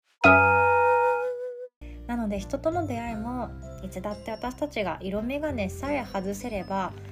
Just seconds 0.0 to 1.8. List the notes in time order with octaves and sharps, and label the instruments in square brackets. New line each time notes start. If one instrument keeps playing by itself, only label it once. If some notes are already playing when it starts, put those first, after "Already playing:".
[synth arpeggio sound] F#2 E5 D#6 [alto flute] B4 [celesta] G#5 F6 D#7 [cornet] A#5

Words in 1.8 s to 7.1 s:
なので人との出会いもいつだって私たちが色眼鏡さえ外せれば